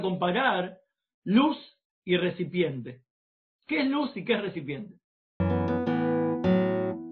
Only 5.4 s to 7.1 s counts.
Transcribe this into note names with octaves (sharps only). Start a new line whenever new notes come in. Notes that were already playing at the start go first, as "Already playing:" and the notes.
Already playing: F#2 E3
B3
B3
A2 E3 B3
A2 F#3